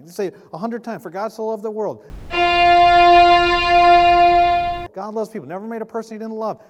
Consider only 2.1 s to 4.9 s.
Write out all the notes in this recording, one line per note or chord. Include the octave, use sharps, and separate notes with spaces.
F4 F5